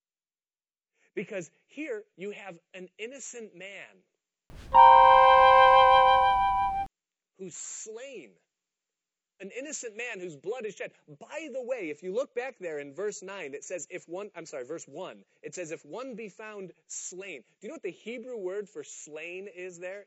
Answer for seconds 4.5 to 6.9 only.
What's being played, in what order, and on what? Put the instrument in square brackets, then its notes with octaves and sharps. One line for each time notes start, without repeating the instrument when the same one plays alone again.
[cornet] C5 [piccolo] G5 [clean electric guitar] A#5 [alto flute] B5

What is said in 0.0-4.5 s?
Because here you have an innocent man